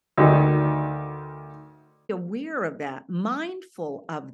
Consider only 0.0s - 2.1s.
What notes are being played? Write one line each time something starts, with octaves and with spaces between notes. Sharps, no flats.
D2 D#3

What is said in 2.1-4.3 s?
aware of that, mindful of